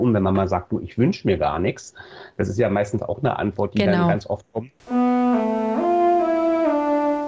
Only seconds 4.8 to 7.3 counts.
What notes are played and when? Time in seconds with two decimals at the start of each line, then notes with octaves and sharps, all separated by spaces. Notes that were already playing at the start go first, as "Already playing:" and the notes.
4.90 B3
5.34 A3
5.77 F4
6.21 E4
6.65 D4